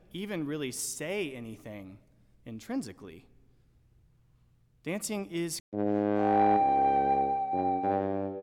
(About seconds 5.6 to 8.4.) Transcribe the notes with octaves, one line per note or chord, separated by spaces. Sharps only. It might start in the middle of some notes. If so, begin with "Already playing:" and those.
G#2
G5
C#2
F#2
G2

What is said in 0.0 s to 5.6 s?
even really say anything intrinsically. Dancing is